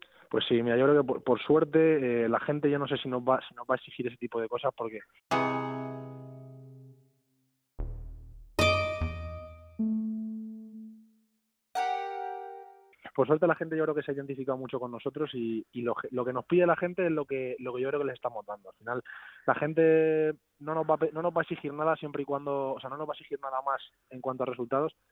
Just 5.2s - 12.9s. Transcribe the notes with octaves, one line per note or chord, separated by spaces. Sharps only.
C3 E3 G#3 G#4 F#5
D#1
F#2 D#5 D6
E2
A3
G4 A#4 F#5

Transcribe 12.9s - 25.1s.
por suerte la gente yo creo que se ha identificado mucho con nosotros y, y lo, lo que nos pide la gente es lo que lo que yo creo que les estamos dando. Al final la gente no nos va no nos va a exigir nada siempre y cuando, o sea, no nos va a exigir nada más en cuanto a resultados